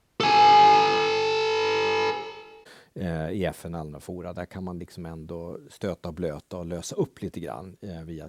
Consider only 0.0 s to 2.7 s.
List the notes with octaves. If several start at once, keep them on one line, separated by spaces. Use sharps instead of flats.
A4 G#5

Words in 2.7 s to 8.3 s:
eh, i FN allmänna fora. Där kan man liksom ändå stöta och blöta och lösa upp lite grann eh, via